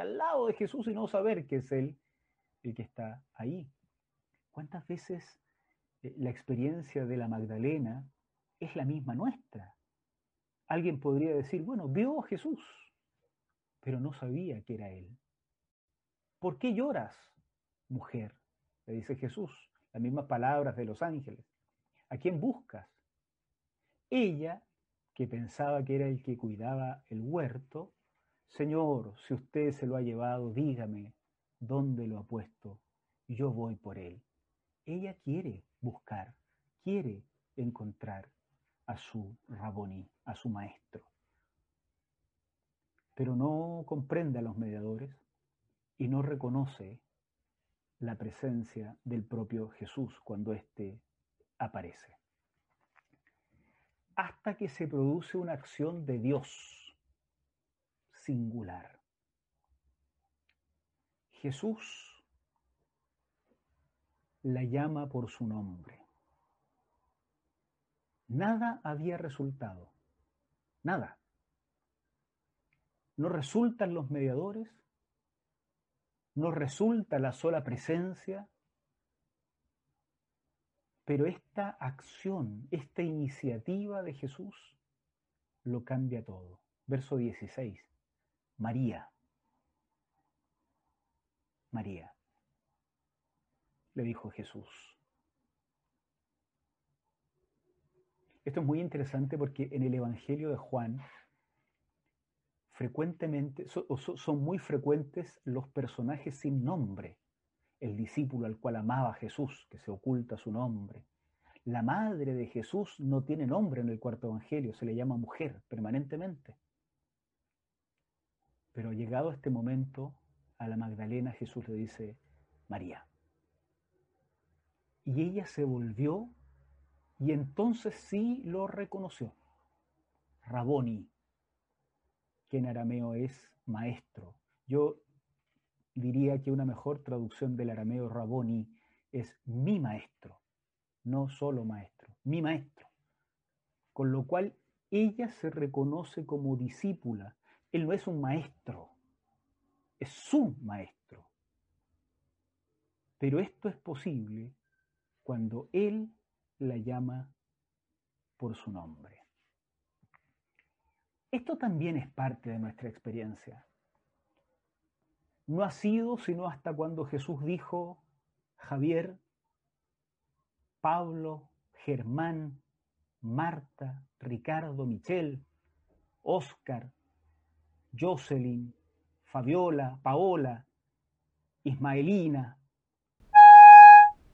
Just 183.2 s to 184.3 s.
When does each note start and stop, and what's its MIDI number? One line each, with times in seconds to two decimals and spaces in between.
183.35 184.02 80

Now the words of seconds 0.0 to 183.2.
al lado de Jesús y no saber que es Él el que está ahí. ¿Cuántas veces eh, la experiencia de la Magdalena es la misma nuestra? Alguien podría decir, bueno, vio a Jesús, pero no sabía que era Él. ¿Por qué lloras, mujer? Le dice Jesús las mismas palabras de los ángeles. ¿A quién buscas? Ella, que pensaba que era el que cuidaba el huerto, Señor, si usted se lo ha llevado, dígame dónde lo ha puesto, yo voy por él. Ella quiere buscar, quiere encontrar a su Raboní, a su maestro. pero no comprende a los mediadores y no reconoce la presencia del propio Jesús cuando éste aparece. Hasta que se produce una acción de Dios singular. Jesús la llama por su nombre. Nada había resultado. Nada. No resultan los mediadores, no resulta la sola presencia, pero esta acción, esta iniciativa de Jesús lo cambia todo. Verso 16. María. María. Le dijo Jesús. Esto es muy interesante porque en el Evangelio de Juan frecuentemente, son muy frecuentes los personajes sin nombre. El discípulo al cual amaba Jesús, que se oculta su nombre. La madre de Jesús no tiene nombre en el cuarto evangelio, se le llama mujer permanentemente. Pero llegado este momento, a la Magdalena Jesús le dice, María. Y ella se volvió y entonces sí lo reconoció. Raboni, que en arameo es maestro. Yo diría que una mejor traducción del arameo Raboni es mi maestro, no solo maestro, mi maestro. Con lo cual ella se reconoce como discípula. Él no es un maestro, es su maestro. Pero esto es posible cuando él la llama por su nombre. Esto también es parte de nuestra experiencia. No ha sido sino hasta cuando Jesús dijo, Javier, Pablo, Germán, Marta, Ricardo, Michel, Oscar, Jocelyn, Fabiola, Paola, Ismaelina,